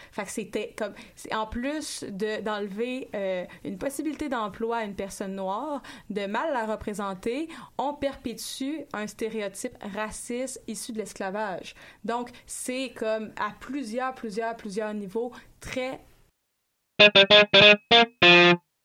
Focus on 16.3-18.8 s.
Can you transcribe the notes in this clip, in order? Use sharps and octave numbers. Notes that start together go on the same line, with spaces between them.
G#3
G3
G#3
G3
G#3
A#3
F3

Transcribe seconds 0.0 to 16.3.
Fait que c'était comme en plus de d'enlever euh, une possibilité d'emploi à une personne noire, de mal la représenter, on perpétue un stéréotype raciste issu de l'esclavage. Donc c'est comme à plusieurs plusieurs plusieurs niveaux très